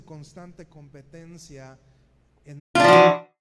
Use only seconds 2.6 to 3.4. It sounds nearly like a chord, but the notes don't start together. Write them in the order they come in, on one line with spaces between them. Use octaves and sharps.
F4 D4 F3 F#4 E3